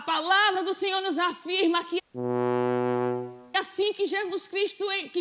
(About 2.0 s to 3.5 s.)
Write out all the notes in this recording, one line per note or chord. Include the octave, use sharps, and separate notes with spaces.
B2